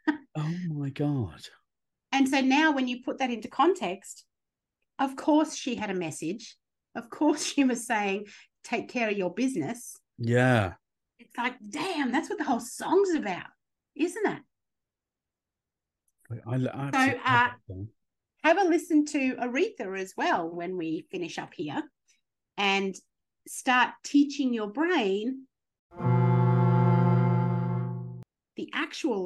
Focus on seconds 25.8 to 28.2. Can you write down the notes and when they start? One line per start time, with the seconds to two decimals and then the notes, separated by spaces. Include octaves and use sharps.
25.95 B2 F3